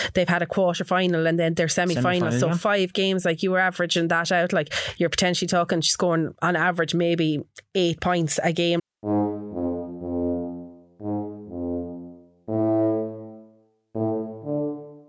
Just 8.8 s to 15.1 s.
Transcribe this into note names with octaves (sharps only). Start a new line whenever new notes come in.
G#2
F2
F2
G#2
F2
A2
A2
D3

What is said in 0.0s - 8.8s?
They've had a quarter final and then their semi final. So yeah. five games. Like you were averaging that out. Like you're potentially talking scoring on average maybe eight points a game.